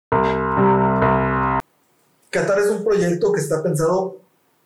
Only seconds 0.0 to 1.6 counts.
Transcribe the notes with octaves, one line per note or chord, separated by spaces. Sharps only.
C2
C3 G3
C2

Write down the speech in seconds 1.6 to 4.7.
Qatar es un proyecto que está pensado